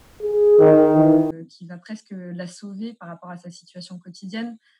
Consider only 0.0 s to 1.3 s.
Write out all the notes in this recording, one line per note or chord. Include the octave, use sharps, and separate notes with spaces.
G#4
D#3
E3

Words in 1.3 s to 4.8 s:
qui va presque la sauver par rapport à sa situation quotidienne,